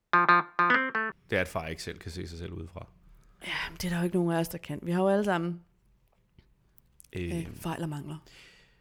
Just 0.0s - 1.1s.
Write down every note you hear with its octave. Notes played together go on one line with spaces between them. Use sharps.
F3
F3
F3
B3
C4
A3